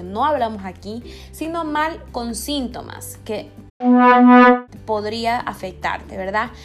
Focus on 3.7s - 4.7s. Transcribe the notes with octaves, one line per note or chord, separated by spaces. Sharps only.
B3
B3